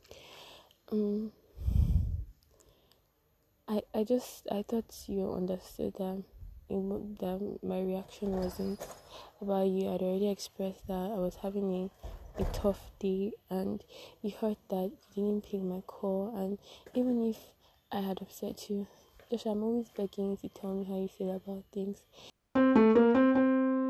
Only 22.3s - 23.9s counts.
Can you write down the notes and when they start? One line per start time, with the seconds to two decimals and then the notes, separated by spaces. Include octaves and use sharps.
22.55 C4
22.75 A3
22.95 A#3
23.15 C4
23.35 C4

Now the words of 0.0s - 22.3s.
Um, I I just I thought you understood that that my reaction wasn't about you. I'd already expressed that I was having a, a tough day, and you heard that you didn't pick my call, and even if I had upset you. Josh, I'm always begging you to tell me how you feel about things.